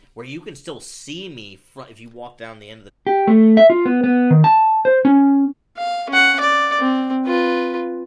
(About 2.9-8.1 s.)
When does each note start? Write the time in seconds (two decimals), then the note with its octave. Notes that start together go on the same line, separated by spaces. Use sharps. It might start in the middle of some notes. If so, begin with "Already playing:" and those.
3.07 G4
3.27 A3
3.57 E5
3.70 F4
3.85 B3
4.04 B3
4.31 D#3
4.44 A5
4.85 C5
5.05 C#4
5.77 F5
6.10 C#4 F#5
6.40 D5
6.79 C4
7.26 F4 B4